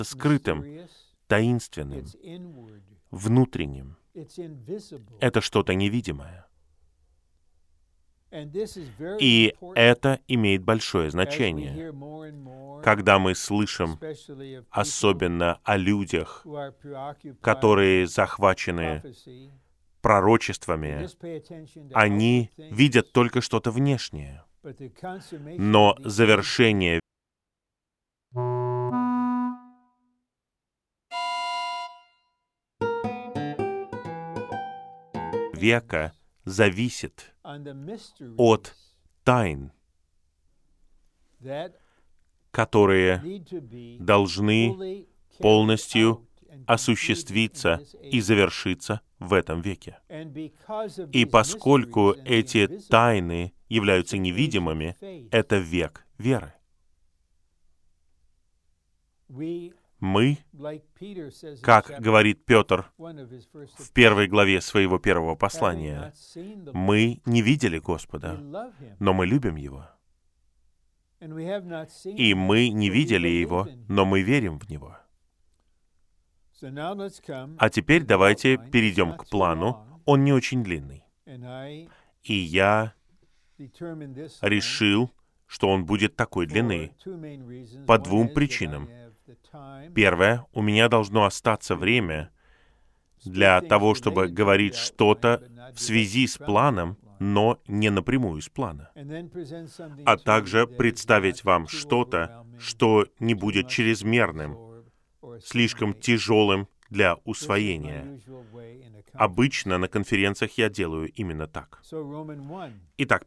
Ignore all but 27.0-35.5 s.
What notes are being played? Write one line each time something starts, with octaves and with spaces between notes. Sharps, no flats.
B2
B3
F5 B5
A#4
B3
D3
G4
B4
E3
B4
G5
E2
A#4